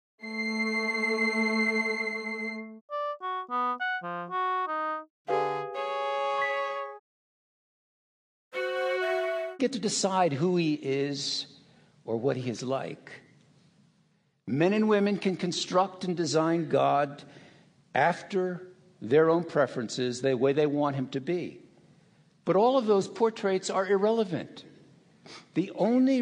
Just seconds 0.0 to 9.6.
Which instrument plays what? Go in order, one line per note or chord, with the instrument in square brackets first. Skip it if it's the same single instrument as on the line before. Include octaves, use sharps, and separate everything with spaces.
[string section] A3 C7
[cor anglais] D5
F#4
B3
F#5
F3
F#4
D#4
[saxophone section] D3 [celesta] G4 B4 F5 [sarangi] G#4
[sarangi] G#4 [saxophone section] C#5
[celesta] C#6 B6
[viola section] F#4 [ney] C5
[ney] E5